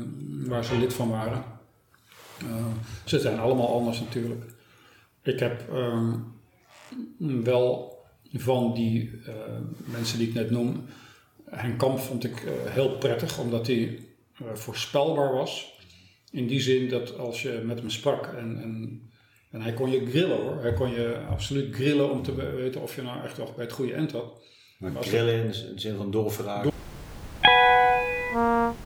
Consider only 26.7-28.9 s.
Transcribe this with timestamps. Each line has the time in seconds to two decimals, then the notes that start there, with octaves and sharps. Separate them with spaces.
27.45 B4 F#5 G#5
28.33 A#3